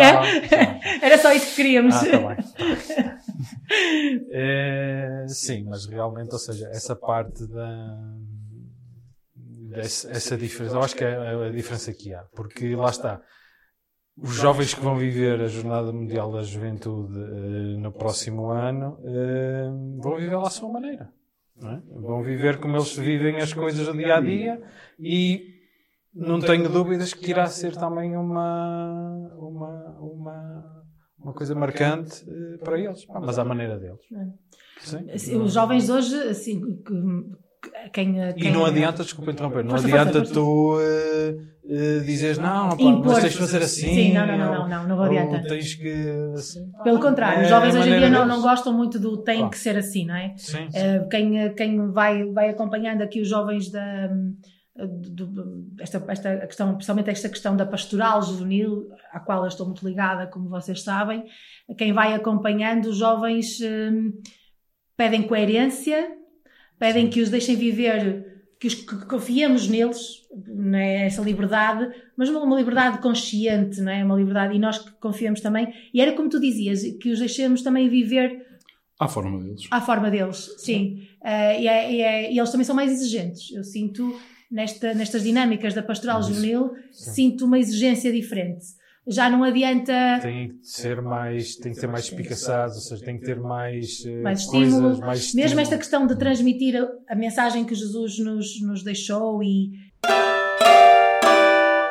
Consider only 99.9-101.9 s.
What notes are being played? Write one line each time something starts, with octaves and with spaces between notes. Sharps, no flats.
F5
G4 B4 D5 E5
E5
G4 A#4 D5 D#5 F5
E4 G4 B4 D5 E5